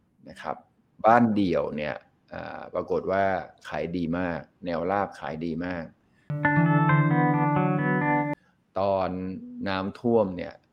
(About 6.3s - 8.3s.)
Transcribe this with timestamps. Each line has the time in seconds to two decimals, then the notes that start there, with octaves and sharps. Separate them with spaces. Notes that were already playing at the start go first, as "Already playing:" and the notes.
Already playing: D3
6.45 D4
6.56 E3
6.66 A4
6.89 D3 C5
7.11 B3
7.34 D4
7.56 F#3
7.79 B3
8.01 D4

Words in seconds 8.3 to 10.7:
ตอนน้ำท่วมเนี่ย